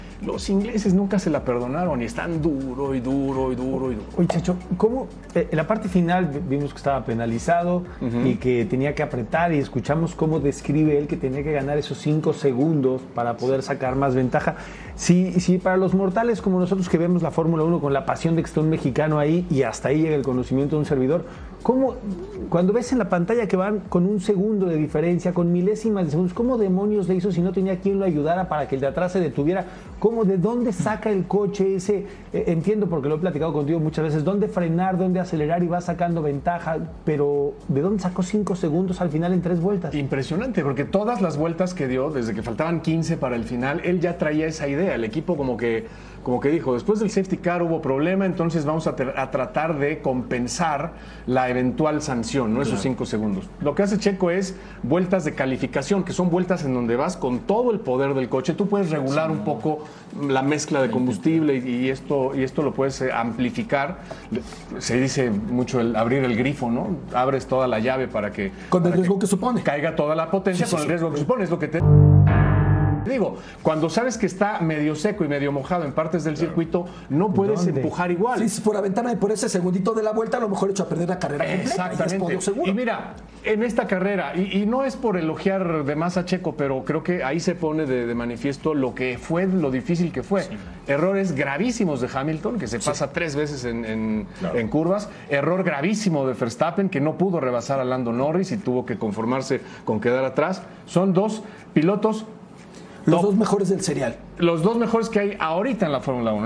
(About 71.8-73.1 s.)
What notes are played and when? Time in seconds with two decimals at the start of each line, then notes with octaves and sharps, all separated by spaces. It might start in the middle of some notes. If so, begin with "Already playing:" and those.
Already playing: G#1 G2 D3
72.26 G#1 G2 D3